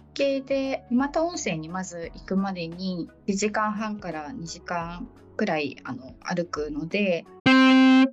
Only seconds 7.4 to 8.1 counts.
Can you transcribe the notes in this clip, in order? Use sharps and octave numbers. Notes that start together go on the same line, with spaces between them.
C4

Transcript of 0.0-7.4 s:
計で今田温泉にまず行くまでに1時間半から2時間 くらいあの歩くので